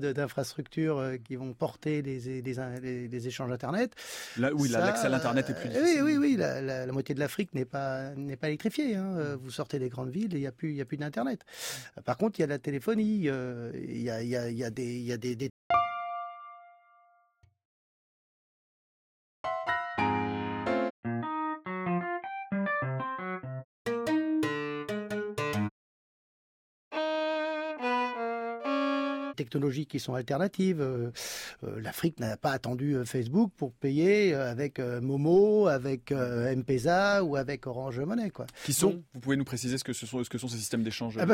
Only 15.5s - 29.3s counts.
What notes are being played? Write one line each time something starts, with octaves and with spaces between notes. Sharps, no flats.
F5 D6
E5 F#5 C6
F5 B5 E6 F#6 A#6
F2 G#2 G#3 G#5 A#5 D7
A3 C4 C#4 F4
A#2
D#4
F#3
F3
F4
G5
G3
D5
C3
C4
F#3
C3
A#3
D#4
D3
G#3
G#3
D3
G#2
D#4
B3 B4
A#3
C#4 D5